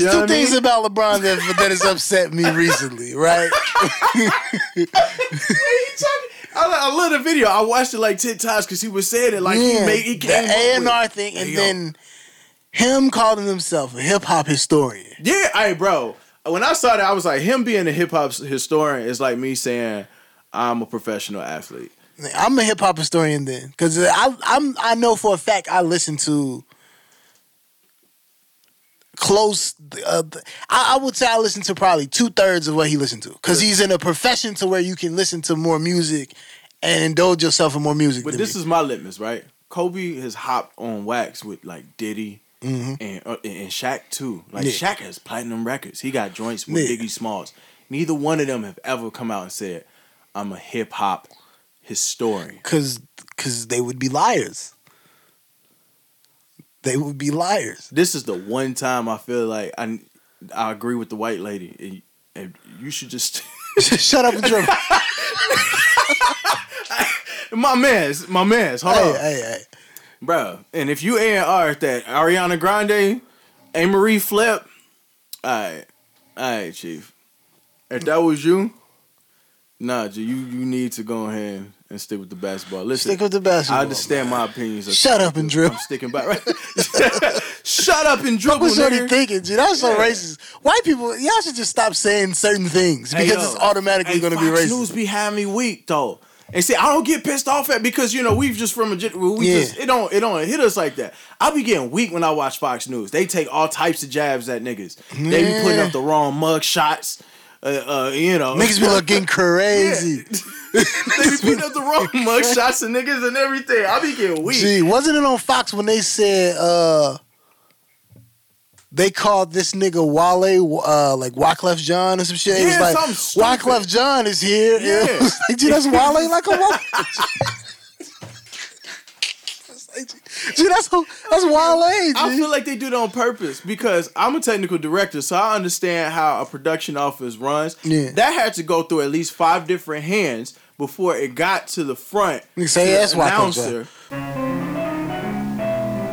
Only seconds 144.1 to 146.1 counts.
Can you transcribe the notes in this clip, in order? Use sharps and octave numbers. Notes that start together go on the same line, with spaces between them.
C#3 C#4 C#5
C4 C5
F3
D4 D5
E5
C#3 D#4 D#5
F#4 F#5
G#3
B2 E4 E5
G3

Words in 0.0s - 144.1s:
There's two things mean? about LeBron that that has upset me recently, right? I, I love the video. I watched it like ten times because he was saying it like he made he the came up A and R thing, and then him calling himself a hip hop historian. Yeah, hey, bro. When I saw that, I was like, him being a hip hop historian is like me saying I'm a professional athlete. I'm a hip hop historian then, because I I'm I know for a fact I listen to close. Uh, I, I would say I listen to probably two thirds of what he listened to, because he's in a profession to where you can listen to more music and indulge yourself in more music. But this me. is my litmus, right? Kobe has hopped on wax with like Diddy Mhm. and uh, and Shaq too. Like Yeah. Shaq has platinum records. He got joints with Yeah. Biggie Smalls. Neither one of them have ever come out and said, "I'm a hip hop historian." because because they would be liars. They would be liars. This is the one time I feel like I I agree with the white lady. And, and you should just Shut up and dribble. my man's my man's. Hold hey, on. hey, hey. Bro, and if you A and R that Ariana Grande, A Marie Flip, alright, alright, Chief. If that was you, nah, G, you you need to go ahead and stick with the basketball. Listen, Stick with the basketball. I understand man. my opinions. Shut up and dribble. I'm sticking by. Right? Shut up and dribble, What's nigga. thinking, G? That's so Yeah. racist. White people, y'all should just stop saying certain things Hey, because yo. it's automatically Hey, going to be racist. News be having me weak though. And see, I don't get pissed off at because you know we've just from a we Yeah. just it don't it don't hit us like that. I be getting weak when I watch Fox News. They take all types of jabs at niggas. They be putting up the wrong mug shots. Uh, uh, you know, Niggas be looking crazy. they be putting up the wrong mug shots and niggas and everything. I be getting weak. Gee, wasn't it on Fox when they said uh they called this nigga Wale uh like Wyclef Jean or some shit? It was like. Wyclef Jean is here. Yeah. Like, Gee, that's Wale like a Wale. Gee, that's that's Wale. I feel like they do it on purpose because I'm a technical director, so I understand how a production office runs. Yeah. That had to go through at least five different hands before it got to the front. Say, to yeah, the that's Wyclef announcer Jean.